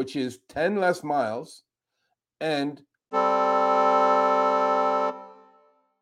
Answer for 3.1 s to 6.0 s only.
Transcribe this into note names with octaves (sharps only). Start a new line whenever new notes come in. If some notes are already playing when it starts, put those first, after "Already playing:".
G3 C4 A4